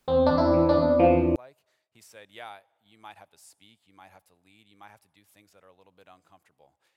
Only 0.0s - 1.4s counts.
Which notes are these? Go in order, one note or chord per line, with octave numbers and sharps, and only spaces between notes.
E2 C4
E2 D4
E4
E3
D4
E2
E3 F3